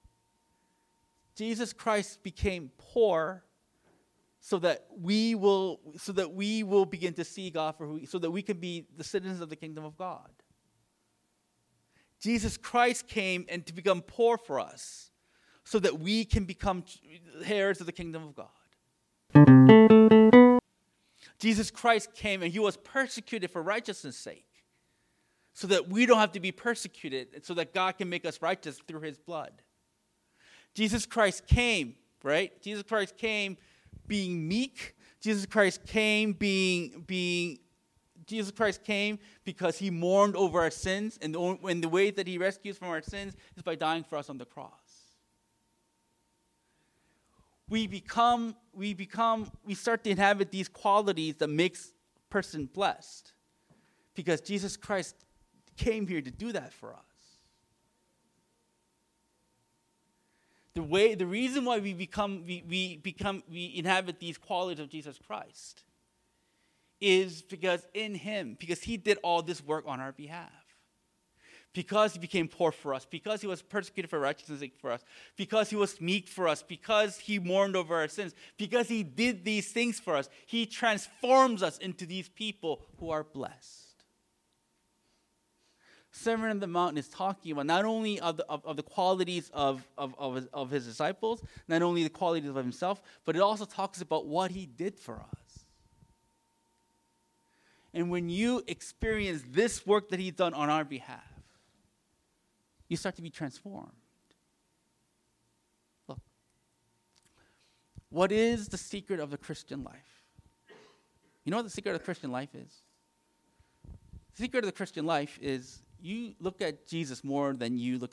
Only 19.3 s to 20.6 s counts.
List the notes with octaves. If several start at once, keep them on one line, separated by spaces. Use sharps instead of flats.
D3
C3
A3
A3
A3
B3